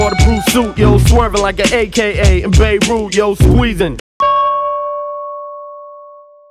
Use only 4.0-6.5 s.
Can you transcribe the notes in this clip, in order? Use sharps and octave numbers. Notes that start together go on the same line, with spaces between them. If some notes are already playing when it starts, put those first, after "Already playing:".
D5 C#6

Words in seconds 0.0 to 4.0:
waterproof suit, yo. Swerving like an AKA in Beirut, yo. Squeezing